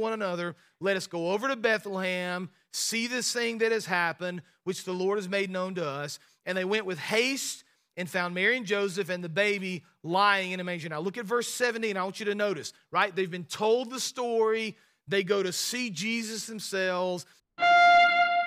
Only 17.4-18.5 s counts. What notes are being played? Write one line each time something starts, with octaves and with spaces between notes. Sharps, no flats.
F5